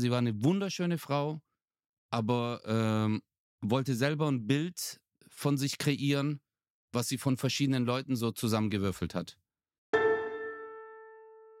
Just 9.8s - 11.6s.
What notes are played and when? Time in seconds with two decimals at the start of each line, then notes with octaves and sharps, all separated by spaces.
9.93 A4 A6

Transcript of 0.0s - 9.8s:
sie war eine wunderschöne Frau, aber ähm, wollte selber ein Bild von sich kreieren, was sie von verschiedenen Leuten so zusammengewürfelt hat.